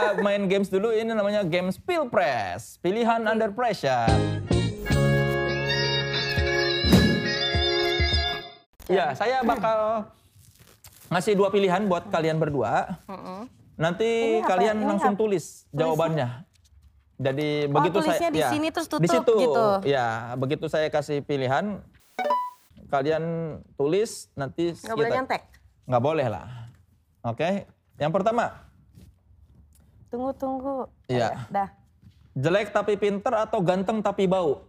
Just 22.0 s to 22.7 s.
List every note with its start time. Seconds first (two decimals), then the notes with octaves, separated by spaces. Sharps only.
22.19 F#5
22.24 D5
22.30 B5